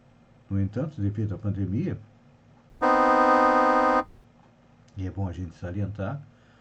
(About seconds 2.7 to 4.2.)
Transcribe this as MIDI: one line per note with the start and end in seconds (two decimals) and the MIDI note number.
2.82 4.00 59
2.82 4.00 60
2.82 4.00 63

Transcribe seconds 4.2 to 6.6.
e é bom a gente salientar,